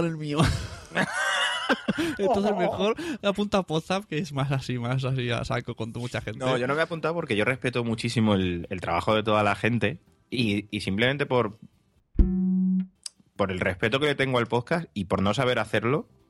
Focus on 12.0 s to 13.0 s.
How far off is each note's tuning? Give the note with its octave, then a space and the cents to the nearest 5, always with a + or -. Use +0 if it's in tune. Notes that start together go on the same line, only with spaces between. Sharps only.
F#3 +15 F4 +15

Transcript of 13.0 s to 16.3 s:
por el respeto que le tengo al podcast y por no saber hacerlo.